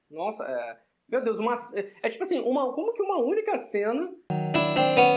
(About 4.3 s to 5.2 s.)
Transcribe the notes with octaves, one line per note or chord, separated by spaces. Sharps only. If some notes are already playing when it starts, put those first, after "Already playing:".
Already playing: D#3 F#3
D4 E4
C4 D4
B3 C#4